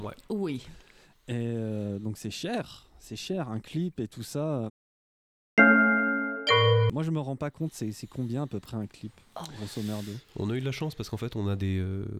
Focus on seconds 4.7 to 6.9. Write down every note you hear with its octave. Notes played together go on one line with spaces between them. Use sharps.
A3 C#4 F5 F6 G6 C7
A2 A#4 B4 D5 D7 G7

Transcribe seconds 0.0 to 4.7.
Ouais. Oui. Et euh, donc c'est cher, c'est cher un clip et tout ça.